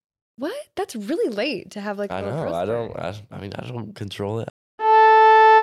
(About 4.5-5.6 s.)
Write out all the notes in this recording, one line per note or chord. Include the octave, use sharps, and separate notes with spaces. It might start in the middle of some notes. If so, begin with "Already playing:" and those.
A4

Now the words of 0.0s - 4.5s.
what? That's really late to have like. a I little know. growth I don't spurt. I, I mean I don't control it.